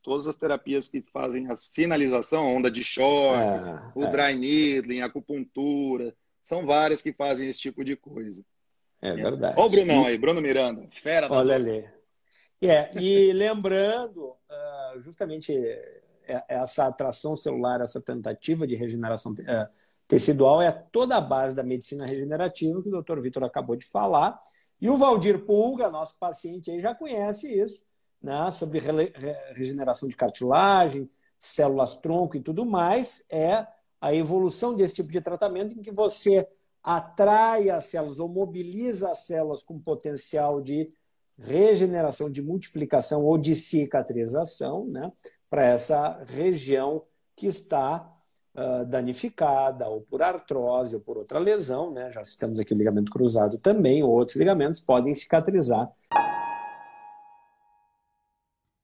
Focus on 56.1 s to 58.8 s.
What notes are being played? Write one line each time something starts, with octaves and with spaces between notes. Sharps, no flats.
G#5 A#5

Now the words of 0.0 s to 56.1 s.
Todas as terapias que fazem a sinalização, onda de choque, é, o é. dry needling, acupuntura, são várias que fazem esse tipo de coisa. É verdade. Olha o Brunão aí, Bruno Miranda, fera da Olha ali. É, e lembrando, ah, justamente é, essa atração celular, essa tentativa de regeneração é, tecidual é toda a base da medicina regenerativa que o doutor Vitor acabou de falar. E o Valdir Pulga, nosso paciente aí, já conhece isso, né? sobre regeneração de cartilagem, células tronco e tudo mais. É a evolução desse tipo de tratamento em que você atrai as células ou mobiliza as células com potencial de regeneração, de multiplicação ou de cicatrização, né, para essa região que está uh, danificada, ou por artrose, ou por outra lesão, né, já citamos aqui o ligamento cruzado também, ou outros ligamentos podem cicatrizar